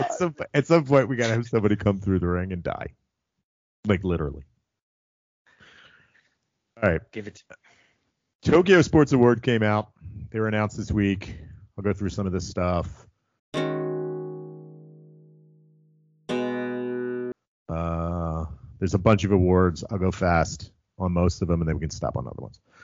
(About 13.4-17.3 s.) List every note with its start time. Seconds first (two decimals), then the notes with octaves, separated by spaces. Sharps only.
13.54 D#3 G#3 C#4 F#4
16.29 B2 G#3 B3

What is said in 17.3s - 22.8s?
Uh, there's a bunch of awards. I'll go fast on most of them, and then we can stop on other ones.